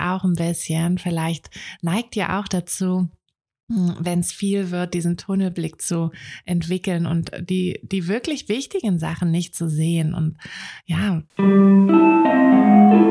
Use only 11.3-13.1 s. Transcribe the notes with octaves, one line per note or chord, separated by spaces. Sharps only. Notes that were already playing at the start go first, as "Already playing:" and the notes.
G3
E4 A5
C4 D#5 F5
G#3 G#4 F5 F#5
E4 F4 A4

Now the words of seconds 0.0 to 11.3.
auch ein bisschen. Vielleicht neigt ihr auch dazu, hm, wenn es viel wird, diesen Tunnelblick zu entwickeln und die, die wirklich wichtigen Sachen nicht zu sehen. Und ja,